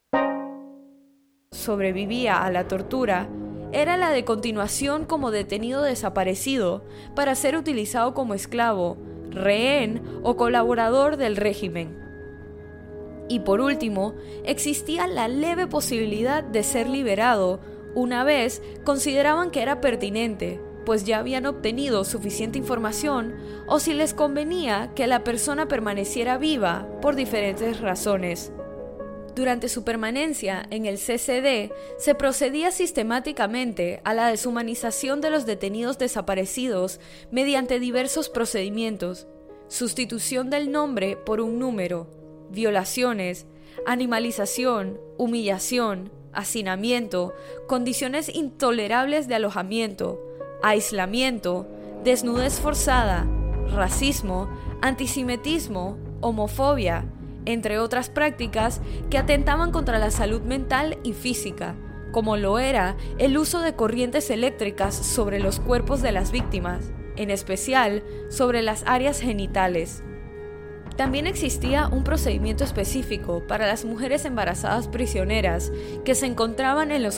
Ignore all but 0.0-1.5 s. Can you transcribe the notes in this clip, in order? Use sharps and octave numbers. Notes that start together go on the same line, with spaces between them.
C#4 C5 D#5 G5 A#5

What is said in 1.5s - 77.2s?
sobrevivía a la tortura, era la de continuación como detenido desaparecido para ser utilizado como esclavo, rehén o colaborador del régimen. Y por último, existía la leve posibilidad de ser liberado una vez consideraban que era pertinente, pues ya habían obtenido suficiente información o si les convenía que la persona permaneciera viva por diferentes razones. Durante su permanencia en el CCD, se procedía sistemáticamente a la deshumanización de los detenidos desaparecidos mediante diversos procedimientos, sustitución del nombre por un número, violaciones, animalización, humillación, hacinamiento, condiciones intolerables de alojamiento, aislamiento, desnudez forzada, racismo, antisemitismo, homofobia, entre otras prácticas que atentaban contra la salud mental y física, como lo era el uso de corrientes eléctricas sobre los cuerpos de las víctimas, en especial sobre las áreas genitales. También existía un procedimiento específico para las mujeres embarazadas prisioneras que se encontraban en los